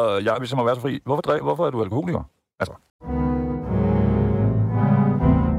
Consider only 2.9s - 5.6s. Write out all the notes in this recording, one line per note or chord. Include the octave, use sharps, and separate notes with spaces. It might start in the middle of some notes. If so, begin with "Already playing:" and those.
C#2 D#3 B3
C#2 G#2 C3 F#3 G#3 A#3
A1 C3
C#3 G3 G#3 B3
G1 D2 C3 E3 B3 C4